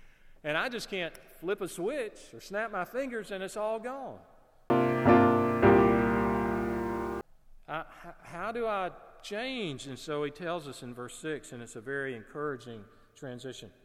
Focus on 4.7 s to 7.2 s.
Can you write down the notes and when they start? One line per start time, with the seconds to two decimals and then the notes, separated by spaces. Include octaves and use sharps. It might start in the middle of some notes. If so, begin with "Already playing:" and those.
Already playing: C3 A#3 D4 F4
5.05 C3 A#3 D4 F4
5.62 C2 A#2 G3 A#3 G4